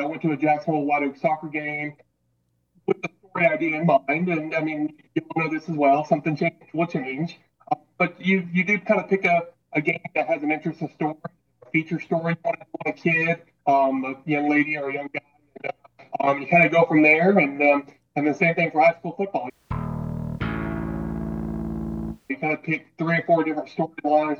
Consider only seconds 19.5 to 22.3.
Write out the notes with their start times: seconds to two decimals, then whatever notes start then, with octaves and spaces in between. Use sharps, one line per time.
19.70 D#1
20.40 A1 D2 A2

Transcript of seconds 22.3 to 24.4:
You kind of pick three or four different storylines.